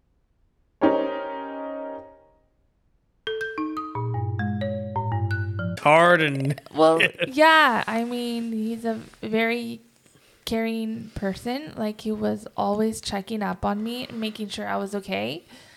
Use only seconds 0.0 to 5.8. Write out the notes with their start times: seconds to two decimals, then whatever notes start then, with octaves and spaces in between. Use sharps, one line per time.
0.81 C#4 D#4 G4 A#4 C5 C#5
3.27 A4
3.41 G6
3.58 D#4
3.77 D#6
3.95 A#2
4.14 G2
4.39 G#3
4.61 C#5
4.96 A2
5.12 G2
5.31 F#6
5.59 F3